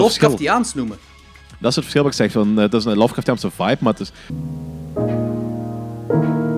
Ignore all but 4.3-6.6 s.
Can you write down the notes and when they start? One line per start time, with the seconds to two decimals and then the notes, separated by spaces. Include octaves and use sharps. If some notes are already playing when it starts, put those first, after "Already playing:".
Already playing: D#2 C#3 G#3 B3
4.96 A#2 G#3 D#4 G#4
6.10 D#3 A#3 E4 A#4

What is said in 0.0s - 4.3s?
Lovecraftiaans noemen. Dat is het verschil wat ik zeg. Van, eh, dat is een Lovecraftiaanse vibe, maar het, is,